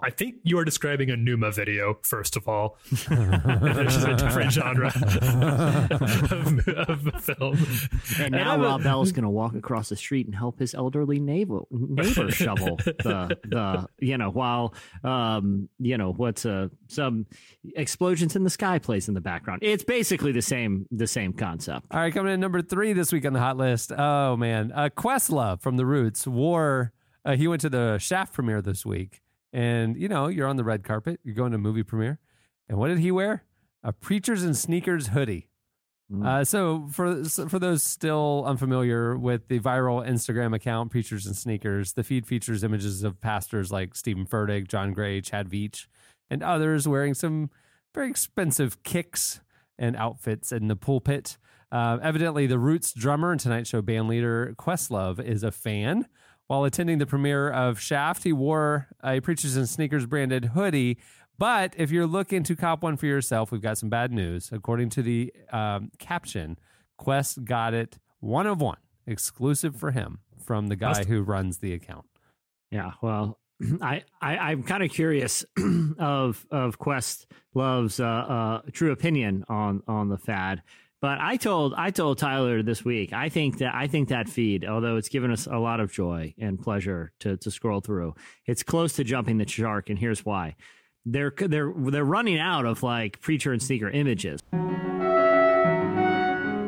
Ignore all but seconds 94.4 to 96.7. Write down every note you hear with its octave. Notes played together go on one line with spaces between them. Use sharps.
F#3
C#4
F#4
F#4 E5
C#4
F#4
F#4
F#3
G#2
F#4 F#5
C#4
C#4
G#3